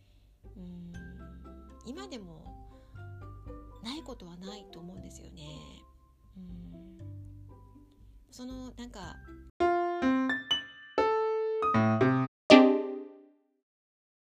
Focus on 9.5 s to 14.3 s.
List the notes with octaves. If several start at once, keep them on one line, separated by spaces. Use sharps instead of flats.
F4
C4
A6
F#7
A4
D#6
A2
C3
C4 D4 G4 G#4 D#5